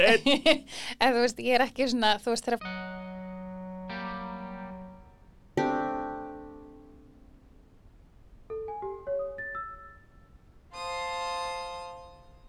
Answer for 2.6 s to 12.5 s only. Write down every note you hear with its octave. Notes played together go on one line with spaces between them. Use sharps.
F#3 D#5 F#5
G3 A#3 G4
A3 C4 D4 G4
A4
G#5
G4
C#5
D#6
A6
E6
C5 F5 A5 C6 D#6